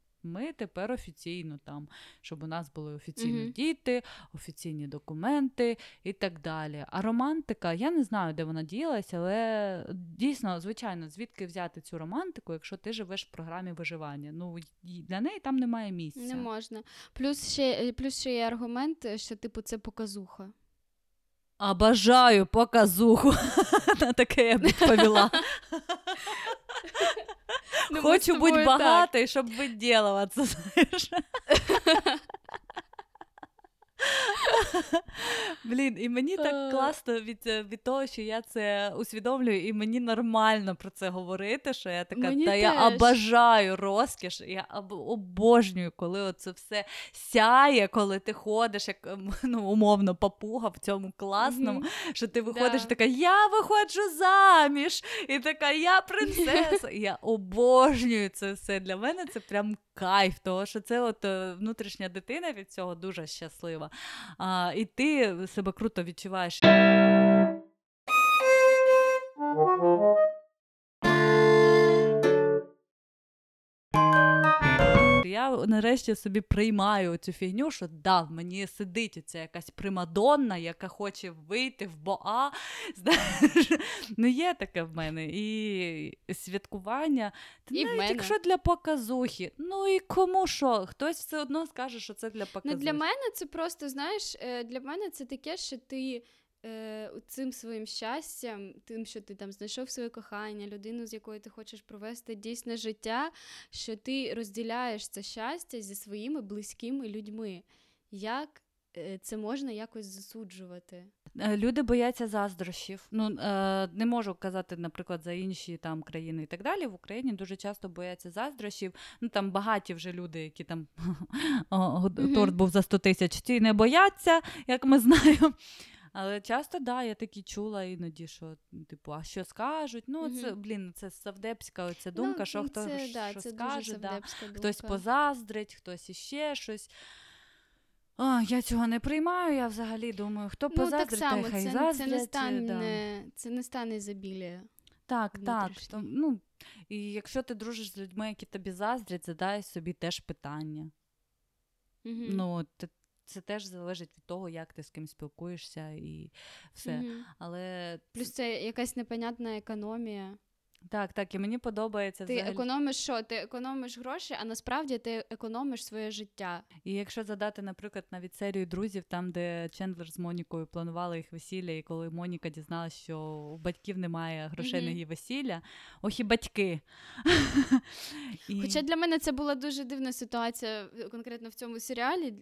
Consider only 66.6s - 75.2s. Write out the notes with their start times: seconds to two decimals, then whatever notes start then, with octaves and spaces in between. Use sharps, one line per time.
66.64 G3 E4
68.10 D#6
68.43 C5
68.87 C5
69.39 D4
69.53 D#3
69.65 F#4
69.79 F3
69.96 G#3
70.14 D#5
71.04 D3 A3 D4 F4
72.23 F#3 D4 A4
73.94 D#3 G#5 C6
74.13 D5 G6
74.44 D#5 A#5
74.61 D2 C3 D4
74.79 D#1 A#1 A#2 B4 C#5 F5
74.96 E1 D#2 B3 C#6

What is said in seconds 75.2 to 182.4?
І я нарешті собі приймаю цю фігню, що да, в мені сидить оця якась примадонна, яка хоче вийти в боа. Знаєш, ну є таке в мене. І святкування. Та І в навіть мене. якщо для показухи, ну і кому що? Хтось все одно скаже, що це для Ну, показухи. для мене це просто, знаєш, е, для мене це таке, що ти е, цим своїм щастям, тим, що ти там знайшов своє кохання, людину, з якою ти хочеш провести дійсне життя, що ти розділяєш це щастя зі своїми близькими людьми. Як е, це можна якось засуджувати? Е, Люди бояться заздрощів. Ну не можу казати, наприклад, за інші там країни і так далі. В Україні дуже часто бояться заздрощів. Ну там багаті вже люди, які там торт був за 100 тисяч, ці не бояться, як ми знаємо. Але часто, да, я таки чула іноді, що типу, а що скажуть? Ну, це, блін, це савдепська оця думка, ну, що хто це, що да, це скаже, да. хтось позаздрить, хтось іще щось. А, я цього не приймаю, я взагалі думаю, хто Ну, так позаздрить, само, та хай це, заздрять. це, не е, стане, да. це не стане ізобілія. Так, так. То, ну, і якщо ти дружиш з людьми, які тобі заздрять, задай собі теж питання. Мгм. Ну, те- це теж залежить від того, як ти з ким спілкуєшся і все. Мгм. Але Плюс це якась непонятна економія. Так, так, і мені подобається Ти взагалі. економиш що? Ти економиш гроші, а насправді ти економиш своє життя. І якщо задати, наприклад, навіть серію друзів, там, де Чендлер з Монікою планували їх весілля, і коли Моніка дізналася, що у батьків немає грошей на її весілля, ох і батьки. І- Хоча для мене це була дуже дивна ситуація е, конкретно в цьому серіалі.